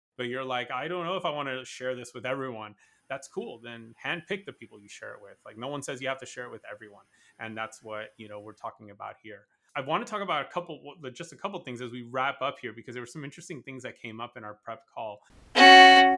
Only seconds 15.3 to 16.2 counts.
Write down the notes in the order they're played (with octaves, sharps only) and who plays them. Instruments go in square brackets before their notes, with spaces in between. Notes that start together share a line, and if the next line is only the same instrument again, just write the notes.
[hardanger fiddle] C#4 F#4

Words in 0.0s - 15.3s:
But you're like i don't know if i want to share this with everyone that's cool. Then handpick the people you share it with. Like no one says you have to share it with everyone, and that's what you know we're talking about here. I want to talk about a couple, just a couple things as we wrap up here, because there were some interesting things that came up in our prep call.